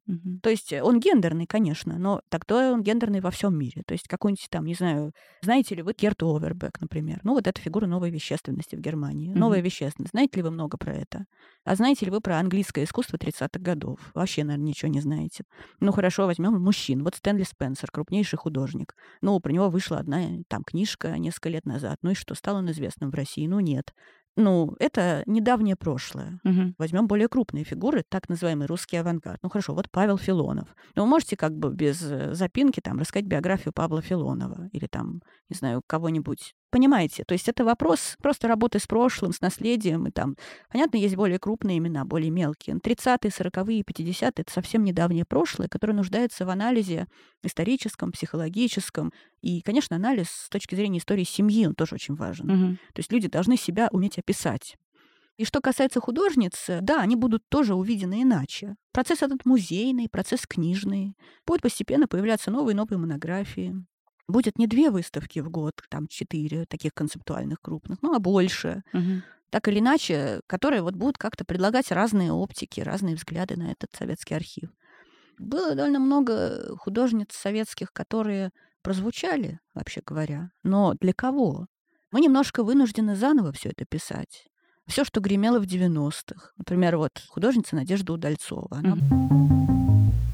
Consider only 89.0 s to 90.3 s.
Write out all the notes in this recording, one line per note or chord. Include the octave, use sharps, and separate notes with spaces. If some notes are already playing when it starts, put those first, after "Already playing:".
Already playing: C#3
F#2 C4
D3 C#4
F#2 C4
A#1 C4
G#2
A#1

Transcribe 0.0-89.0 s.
Мгм. То есть он гендерный, конечно, но тогда он гендерный во всем мире. То есть какой-нибудь там, не знаю, знаете ли вы Керт Овербек, например? Ну, вот это фигура новой вещественности в Германии. Мгм. Новая вещественность. Знаете ли вы много про это? А знаете ли вы про английское искусство 30-х годов? Вообще, наверное, ничего не знаете. Ну, хорошо, возьмем мужчин. Вот Стэнли Спенсер, крупнейший художник. Ну, про него вышла одна там книжка несколько лет назад. Ну и что, стал он известным в России? Ну, нет. Ну, это недавнее прошлое. Мгм. Возьмем более крупные фигуры, так называемый русский авангард. Ну хорошо, вот Павел Филонов. Но вы можете как бы без э, запинки там рассказать биографию Павла Филонова или там, не знаю, кого-нибудь. Понимаете? То есть это вопрос просто работы с прошлым, с наследием. И там, понятно, есть более крупные имена, более мелкие. Но 30-е, 40-е, 50-е— это совсем недавнее прошлое, которое нуждается в анализе историческом, психологическом. И, конечно, анализ с точки зрения истории семьи, он тоже очень важен. Мгм. То есть люди должны себя уметь описать. И что касается художниц, да, они будут тоже увидены иначе. Процесс этот музейный, процесс книжный. Будут постепенно появляться новые и новые монографии. Будет не две выставки в год, там четыре таких концептуальных крупных, ну, а больше. Мгм. Так или иначе, которые вот будут как-то предлагать разные оптики, разные взгляды на этот советский архив. Было довольно много художниц советских, которые прозвучали, вообще говоря. Но для кого? Мы немножко вынуждены заново все это писать. Все, что гремело в 90-х. Например, вот художница Надежда Удальцова. Она Мгм.